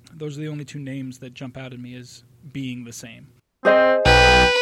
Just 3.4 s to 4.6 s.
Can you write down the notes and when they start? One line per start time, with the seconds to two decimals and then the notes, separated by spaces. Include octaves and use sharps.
3.65 C4 G#4 C5 D#5
4.06 B1 B4 G5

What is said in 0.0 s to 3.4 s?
those are the only two names that jump out at me as being the same.